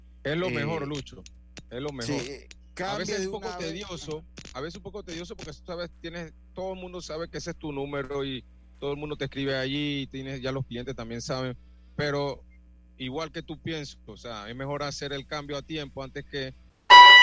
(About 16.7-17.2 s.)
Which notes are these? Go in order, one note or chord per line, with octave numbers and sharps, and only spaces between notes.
B5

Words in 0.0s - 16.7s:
Es lo mejor, eh, Lucho. Es lo mejor a veces es un poco tedioso, a veces un poco tedioso porque sabes, tienes, todo el mundo sabe que ese es tu número y todo el mundo te escribe allí, tienes, ya los clientes también saben, pero igual que tú piensas, o sea, es mejor hacer el cambio a tiempo antes que,